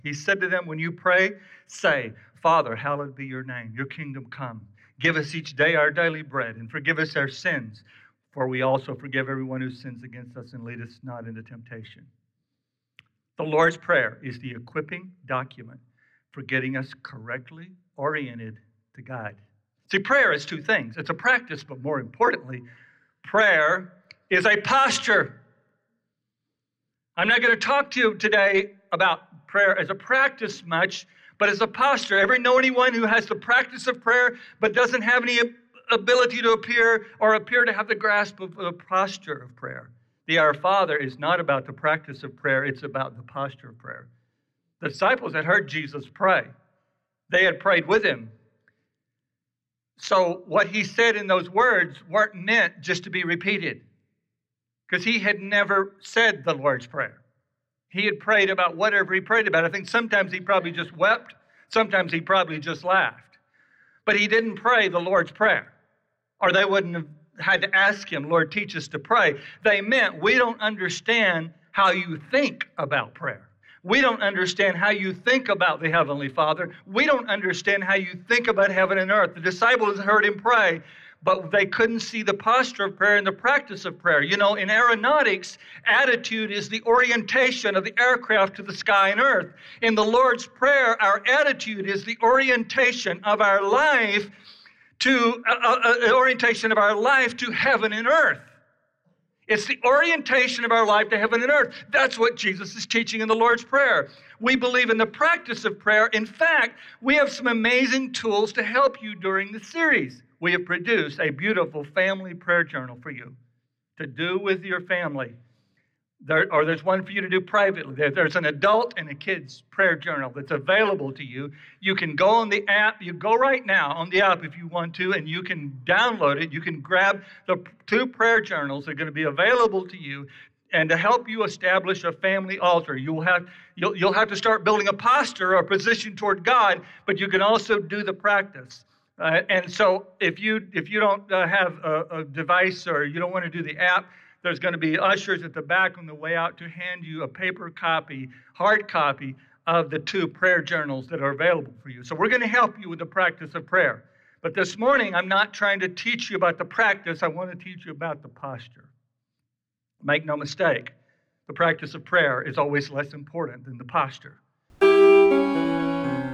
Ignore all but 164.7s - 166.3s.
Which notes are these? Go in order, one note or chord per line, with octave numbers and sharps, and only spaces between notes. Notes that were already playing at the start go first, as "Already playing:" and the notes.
G3 E4 G4
G3
C#4
E3
C#4
C3